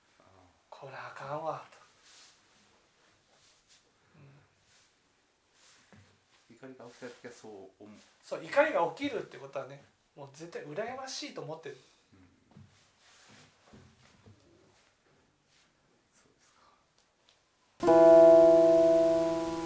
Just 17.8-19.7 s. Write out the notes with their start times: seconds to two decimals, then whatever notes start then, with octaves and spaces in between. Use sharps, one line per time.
17.83 E3 F4